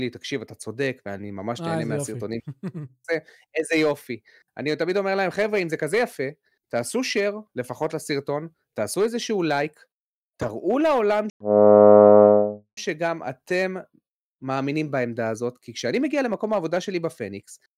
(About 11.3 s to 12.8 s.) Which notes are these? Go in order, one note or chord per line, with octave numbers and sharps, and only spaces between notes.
G#2